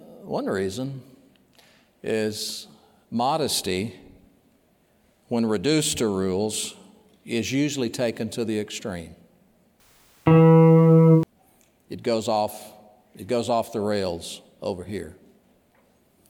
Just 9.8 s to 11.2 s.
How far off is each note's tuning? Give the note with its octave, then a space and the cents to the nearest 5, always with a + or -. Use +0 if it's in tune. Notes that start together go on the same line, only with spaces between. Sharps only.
E3 -25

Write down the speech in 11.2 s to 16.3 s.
it goes off, it goes off the rails over here.